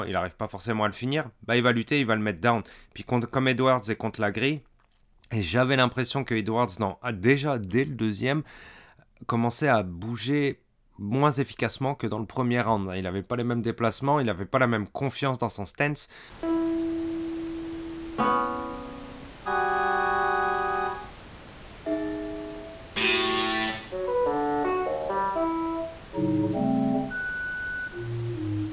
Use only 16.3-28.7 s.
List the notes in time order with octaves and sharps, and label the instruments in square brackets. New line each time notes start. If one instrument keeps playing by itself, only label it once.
[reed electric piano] E4
[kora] B3 C#4
[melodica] G3 F#4 G#5 D#6
[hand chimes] D#4 G#4 E5
[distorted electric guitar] A2 [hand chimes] F#4 G4
[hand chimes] A6 B6
[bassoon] F#3
B4
D3
F#4
D#2
G3
E4
[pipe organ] A2 C#3 F#3 D#4
C#3 G3 A3 C4
F#6
A#2
G#2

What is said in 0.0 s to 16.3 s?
il n'arrive pas forcément à le finir, bah, il va lutter, il va le mettre down. Puis comme Edwards est contre la grille, et j'avais l'impression que Edwards, non, déjà dès le deuxième, commençait à bouger moins efficacement que dans le premier round. Il n'avait pas les mêmes déplacements, il n'avait pas la même confiance dans son stance.